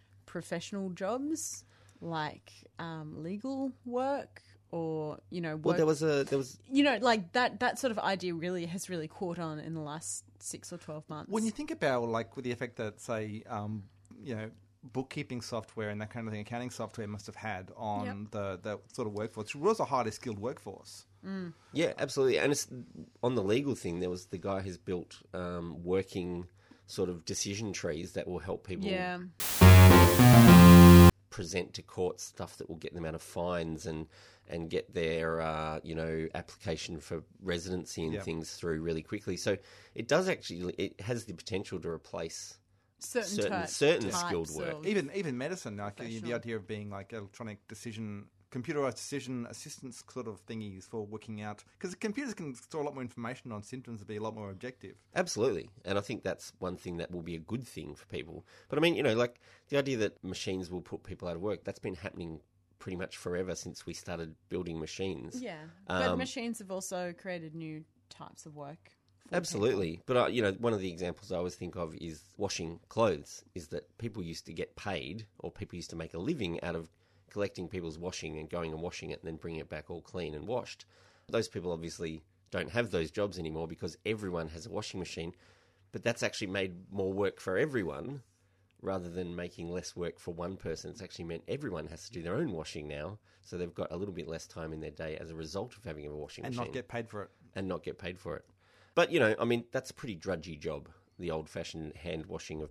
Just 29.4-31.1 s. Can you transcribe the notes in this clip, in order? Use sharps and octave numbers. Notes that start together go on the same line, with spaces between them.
F#2 F#3
F2 F3
B2
A#2
F2 F3